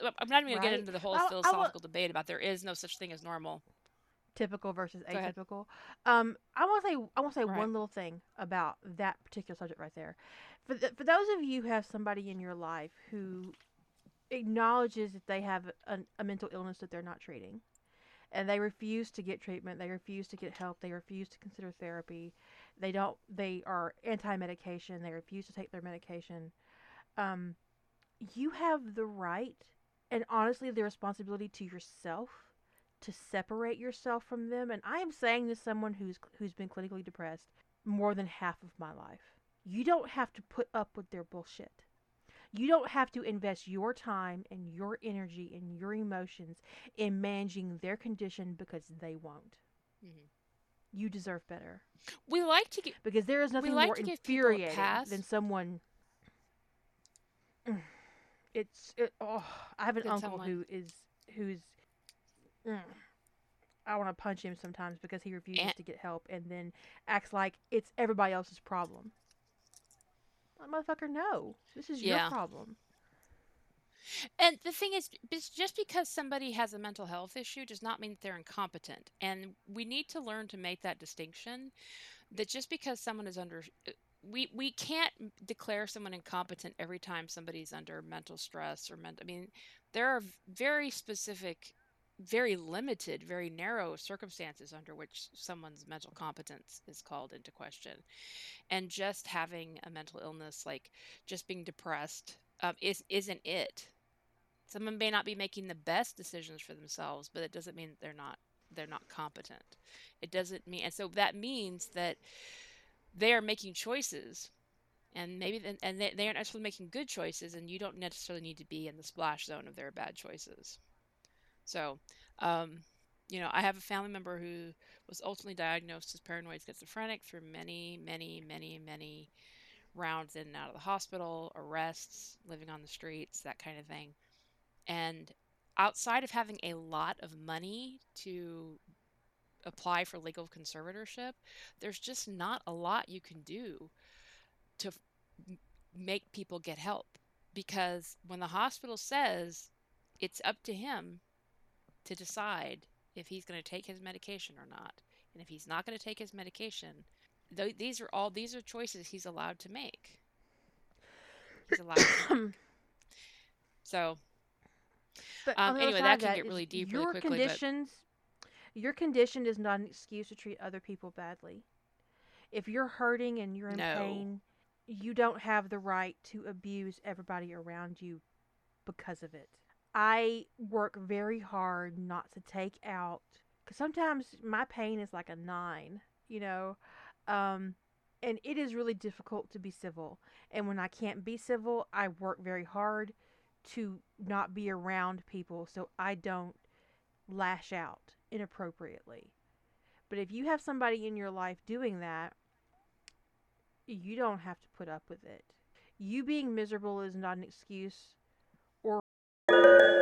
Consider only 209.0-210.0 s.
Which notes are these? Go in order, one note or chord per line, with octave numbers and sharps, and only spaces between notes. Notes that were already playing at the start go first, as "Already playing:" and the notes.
F4 A4 C5 D#5
C#5
D#5